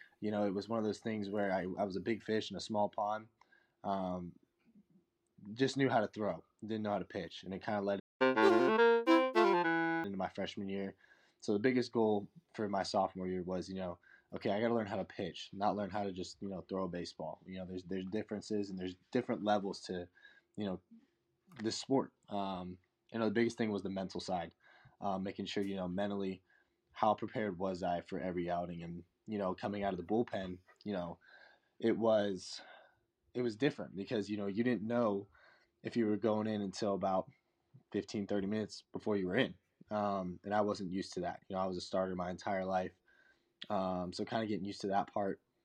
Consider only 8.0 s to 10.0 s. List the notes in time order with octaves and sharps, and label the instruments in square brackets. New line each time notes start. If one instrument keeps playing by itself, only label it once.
[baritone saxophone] C3
A2
[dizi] G4
[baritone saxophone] A2 [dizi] F4
[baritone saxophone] C3
A3
A#3
[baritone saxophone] C4 [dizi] E4
[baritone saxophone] A3 [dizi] F4
[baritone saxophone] G3
F3
E3